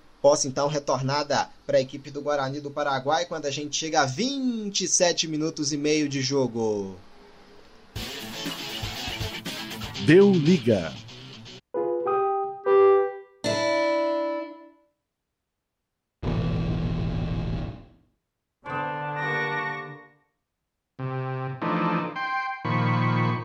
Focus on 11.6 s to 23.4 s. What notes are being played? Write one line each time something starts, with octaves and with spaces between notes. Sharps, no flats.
F4 G#4 B4
G4 G5 D#6
G4 B4
D4 E4
D1 G#1 B2 E3
D3 B3 D4 C5
A#3 G4 A5 C#6 A#6
C3
E3 F3 A3 D4 D#4
G5 C6
A#2 D#3 F3 B5 C#6